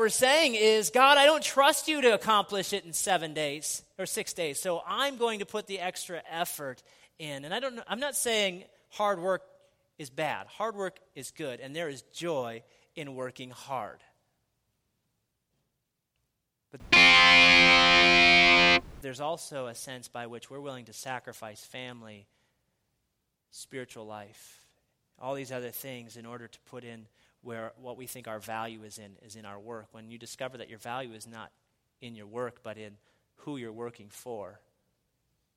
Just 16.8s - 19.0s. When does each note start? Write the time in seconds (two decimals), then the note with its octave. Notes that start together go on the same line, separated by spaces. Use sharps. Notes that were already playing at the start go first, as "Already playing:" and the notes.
16.93 C4 F4